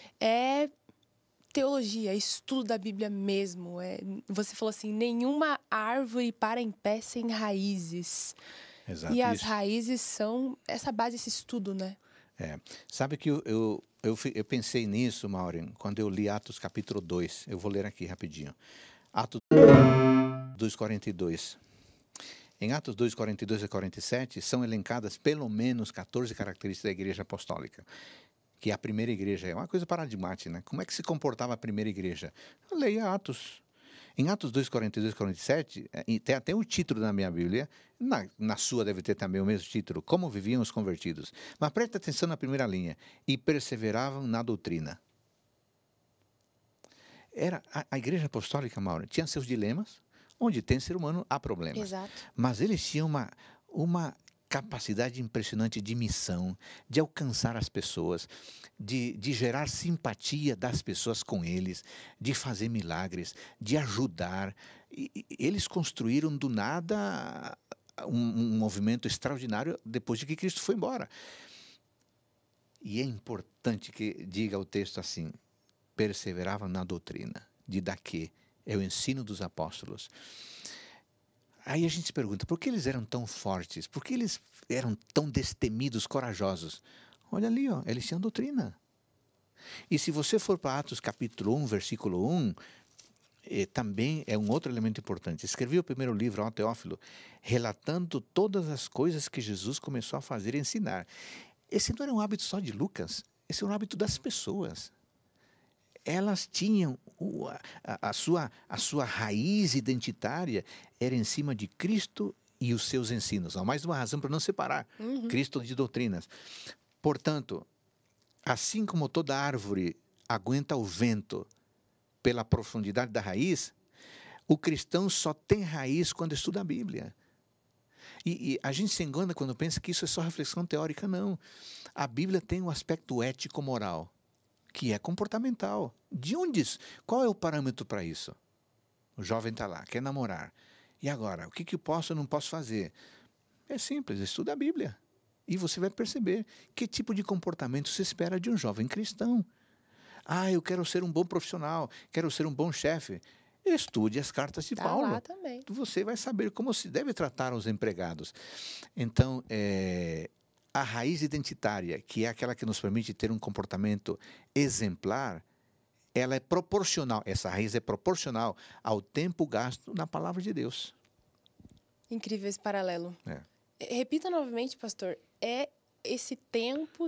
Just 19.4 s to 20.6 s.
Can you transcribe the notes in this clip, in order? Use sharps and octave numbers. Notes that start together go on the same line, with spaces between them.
D#3
C#4
A3
C#3
C3